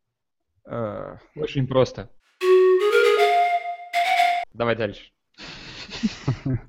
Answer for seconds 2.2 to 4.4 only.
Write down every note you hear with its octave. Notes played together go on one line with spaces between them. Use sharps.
F#4
G#4
A#4
G#4
F5
F5
F#5
F5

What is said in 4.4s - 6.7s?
Давай дальше.